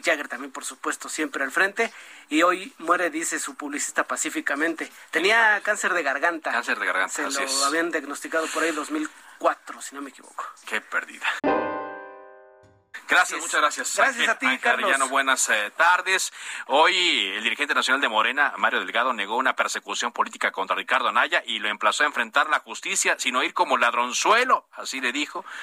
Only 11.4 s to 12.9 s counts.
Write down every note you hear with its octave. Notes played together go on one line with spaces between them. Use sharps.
D4 D#4 G4 B4 C5